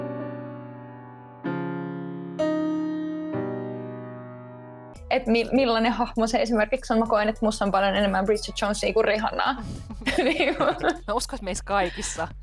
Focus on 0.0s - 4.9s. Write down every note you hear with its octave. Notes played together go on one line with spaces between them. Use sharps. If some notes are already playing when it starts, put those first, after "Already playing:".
Already playing: B2 G3 C#4 D4
D4
C#3 F3
D#4
B2 G3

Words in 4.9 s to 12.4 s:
että mi- millainen hahmo se esimerkiksi on. Mä koen, että musta on paljon enemmän Bridget Jonesia kuin Rihannaa. Niin. Mä uskon, että meissä kaikissa